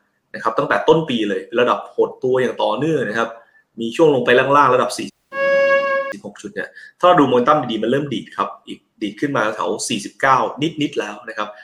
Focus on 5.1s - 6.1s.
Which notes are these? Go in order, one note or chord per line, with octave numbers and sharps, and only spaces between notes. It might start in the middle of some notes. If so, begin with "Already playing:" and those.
C#5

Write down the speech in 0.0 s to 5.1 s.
นะครับตั้งแต่ต้นปีเลยระดับหดตัวอย่างต่อเนื่องนะครับมีช่วงลงไปล่างๆระดับ